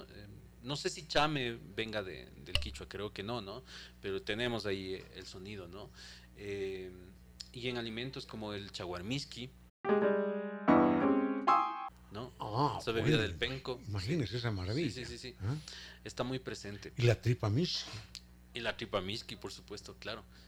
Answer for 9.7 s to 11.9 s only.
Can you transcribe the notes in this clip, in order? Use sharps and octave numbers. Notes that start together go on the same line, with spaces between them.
G#3 G4
G3 G#3
E2 G2 B3 E4 D#5 C#6
G#3 C4 C#4 G4
G5 G#5 C6 C#6 D#6 E6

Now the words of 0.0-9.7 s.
Eh, no sé si chame venga de- del quichua, creo que no, ¿no? Pero tenemos ahí el sonido, ¿no? Eh, y en alimentos como el chaguarmiski,